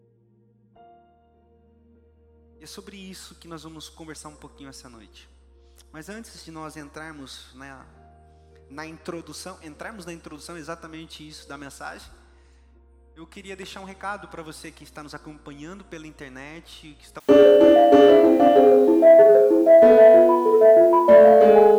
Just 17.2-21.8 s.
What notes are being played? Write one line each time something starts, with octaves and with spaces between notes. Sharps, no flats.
D4 G#4
C5
D4 E4
F5
D4 G#4
E4 C5
C4 E4
D4 F5
C4 G#4
C5
E4
E5
G#4
C5
E4
E5
B3 A4
E5
F4
B5
A4
E5
F4
B5
A3 D5
F5
G#3 A4
G#5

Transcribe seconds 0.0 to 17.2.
E é sobre isso que nós vamos conversar um pouquinho essa noite. Mas antes de nós entrarmos na, na introdução, entrarmos na introdução exatamente isso da mensagem, eu queria deixar um recado para você que está nos acompanhando pela internet, que está